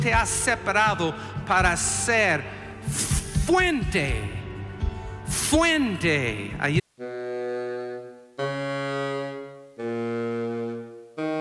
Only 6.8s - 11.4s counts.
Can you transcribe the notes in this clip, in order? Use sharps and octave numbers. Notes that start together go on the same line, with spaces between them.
B2
C#3
A#2
D#3